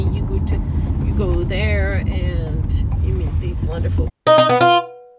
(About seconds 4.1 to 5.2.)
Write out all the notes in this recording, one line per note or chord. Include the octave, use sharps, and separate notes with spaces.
D#4
D#4
B3
F4